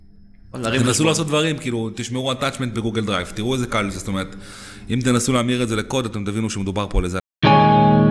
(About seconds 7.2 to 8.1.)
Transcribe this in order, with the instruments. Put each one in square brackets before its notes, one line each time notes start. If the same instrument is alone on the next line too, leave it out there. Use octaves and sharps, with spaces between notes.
[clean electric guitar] D#2 A#2 G#3 C#4 C#5 G#5